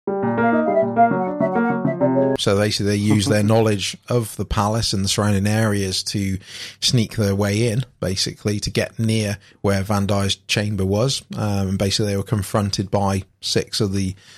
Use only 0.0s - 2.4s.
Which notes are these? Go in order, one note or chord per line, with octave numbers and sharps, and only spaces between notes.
G3
A#2
A#3 F5
D#4 E5
G3 F5
E5
A#2
A#3 F5
F#3
F#5
D4
F#3 E5
F#5
A#3
F#5
F#3
F3 E5
C3 D5
G#3 C#5